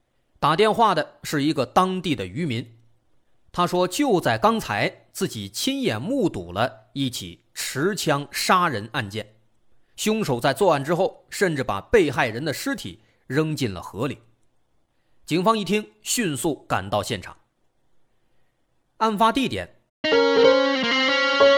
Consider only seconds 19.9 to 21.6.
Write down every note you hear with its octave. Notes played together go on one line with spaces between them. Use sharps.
D#4
C#4 A#4
C4 A#4
C#4 C5
C4
A#3
C4
C#4
C#5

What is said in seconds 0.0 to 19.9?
打电话的是一个当地的渔民，他说就在刚才，自己亲眼目睹了一起持枪杀人案件，凶手在作案之后，甚至把被害人的尸体扔进了河里。警方一听，迅速赶到现场。案发地点。